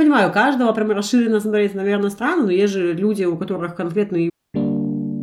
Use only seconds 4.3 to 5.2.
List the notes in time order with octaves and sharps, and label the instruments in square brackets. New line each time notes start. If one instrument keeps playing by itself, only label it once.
[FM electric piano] D3 G3 A#3 D4